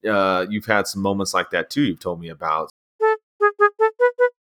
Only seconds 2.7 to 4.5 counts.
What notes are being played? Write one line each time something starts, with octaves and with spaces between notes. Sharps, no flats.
A4
G#4
G#4
A4
B4
B4